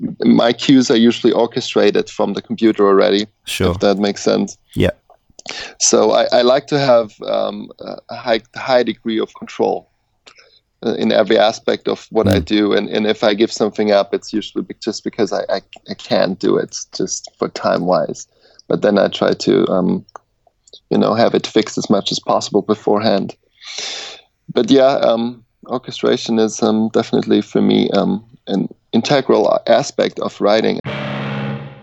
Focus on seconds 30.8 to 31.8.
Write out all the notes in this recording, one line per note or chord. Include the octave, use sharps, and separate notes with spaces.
C#3 G#3 A#4 D5